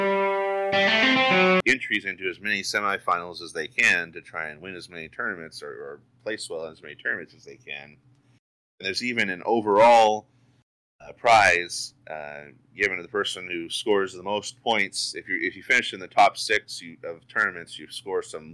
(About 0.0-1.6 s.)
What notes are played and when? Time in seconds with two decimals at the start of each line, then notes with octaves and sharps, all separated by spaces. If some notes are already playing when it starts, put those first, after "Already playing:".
Already playing: G3
0.73 G3
0.88 A3
1.03 C4
1.16 C4
1.31 F#3